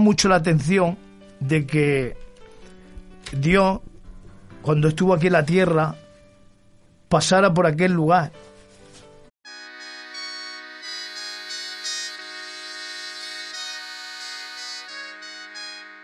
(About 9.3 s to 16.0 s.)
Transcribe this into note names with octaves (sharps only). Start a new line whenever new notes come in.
B3 D#4 F#4 G#5
G#5
C#6
G#3 D#4 F#4 B5
G#5
F#5
D#5
G#3 D#4 F#4
F#5
B3 D#4 F#4 D#5
G#4
B4
G#3 D#4 F#4 C#5
F#5
G#5